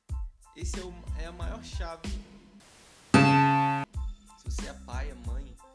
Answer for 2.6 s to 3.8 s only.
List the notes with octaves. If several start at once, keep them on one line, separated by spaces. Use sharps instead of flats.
C#3 A5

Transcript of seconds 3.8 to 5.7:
Se você é pai, é mãe,